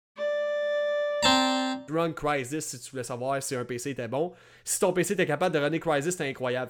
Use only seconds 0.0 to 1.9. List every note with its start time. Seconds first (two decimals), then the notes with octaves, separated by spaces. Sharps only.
0.18 D5
1.23 C4 A5 A#5